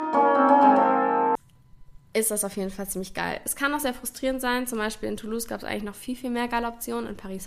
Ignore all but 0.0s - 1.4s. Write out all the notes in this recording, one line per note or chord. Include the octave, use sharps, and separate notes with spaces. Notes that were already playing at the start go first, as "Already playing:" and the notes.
Already playing: D#4 F4
A#3 C#4
C4
C#4
G#3 C4
F3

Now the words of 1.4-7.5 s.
ist das auf jeden Fall ziemlich geil. Es kann auch sehr frustrierend sein. Zum Beispiel in Toulouse gab es eigentlich noch viel, viel mehr geile Optionen, in Paris